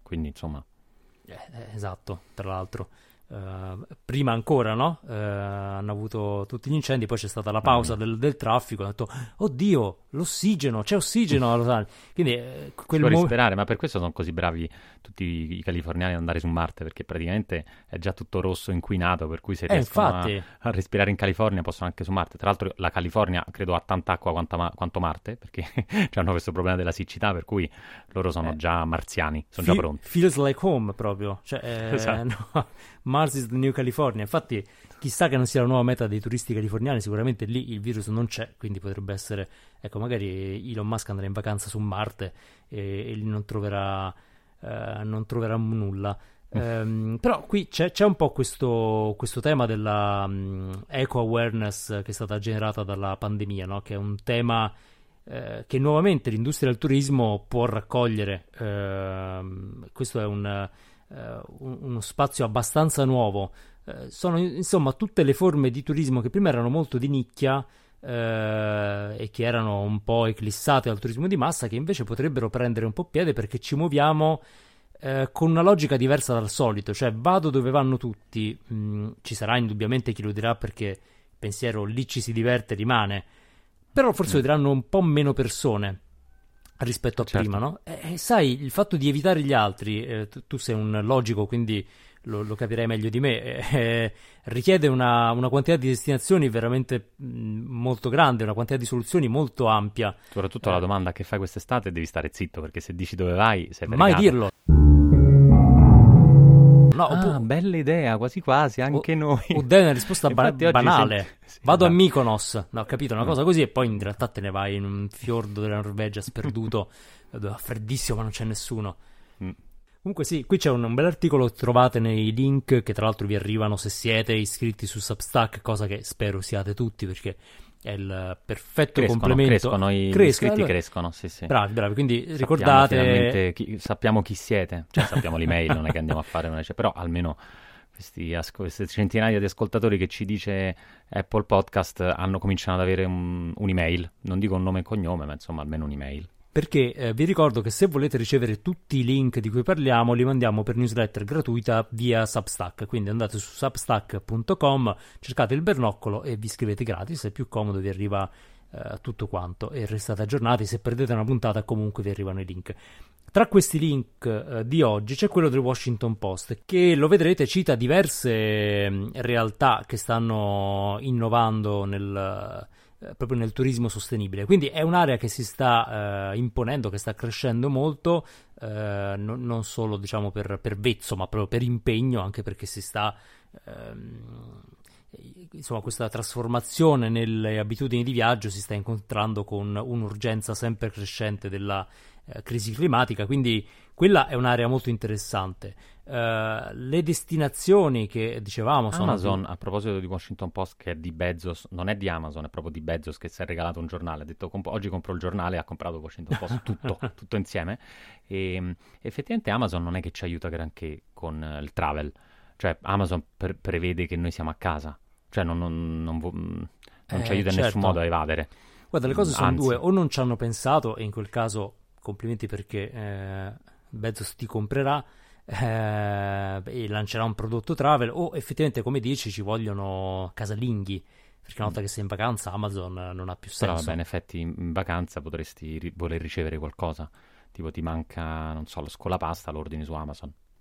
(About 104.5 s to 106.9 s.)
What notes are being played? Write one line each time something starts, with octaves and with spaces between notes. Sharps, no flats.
D2
C#3
C2 A#3
B1 G#2 B2 D3
C#3 E3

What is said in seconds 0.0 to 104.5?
quindi insomma. Eh, esatto, tra l'altro. Uh, prima ancora, no? Uh, hanno avuto tutti gli incendi, poi c'è stata la pausa del, del, traffico. Hanno detto, oddio, l'ossigeno, c'è ossigeno a Los Angeles. Quindi, eh, quel mo- sperare, ma per questo sono così bravi tutti i californiani ad andare su Marte, perché praticamente è già tutto rosso, inquinato, per cui se eh, riescono a, a, respirare in California possono anche su Marte. Tra l'altro la California credo ha tanta acqua quanto, quanto Marte, perché hanno questo problema della siccità, per cui loro sono eh. già marziani, sono Fe- già pronti. Feels like home proprio. Cioè, eh, esatto. no, Mars is the New California. Infatti, chissà che non sia la nuova meta dei turisti californiani. Sicuramente lì il virus non c'è, quindi potrebbe essere. Ecco, magari Elon Musk andrà in vacanza su Marte e, e lì non troverà, eh, non troverà nulla. Um, però qui c'è, c'è, un po' questo, questo tema della um, eco awareness che è stata generata dalla pandemia, no? che è un tema eh, che nuovamente l'industria del turismo può raccogliere. Ehm, questo è un, eh, uno spazio abbastanza nuovo. Eh, sono insomma tutte le forme di turismo che prima erano molto di nicchia eh, e che erano un po' eclissate dal turismo di massa, che invece potrebbero prendere un po' piede perché ci muoviamo eh, con una logica diversa dal solito, cioè vado dove vanno tutti, mm, ci sarà indubbiamente chi lo dirà perché il pensiero lì ci si diverte rimane, però forse mm. diranno un po' meno persone rispetto a certo. prima, no? E, e, sai, il fatto di evitare gli altri, eh, tu, tu, sei un logico, quindi lo, lo capirei meglio di me, eh, eh, richiede una, una, quantità di destinazioni veramente mm, molto grande, una quantità di soluzioni molto ampia. Soprattutto la eh. domanda che fai quest'estate devi stare zitto, perché se dici dove vai sei Mai dirlo,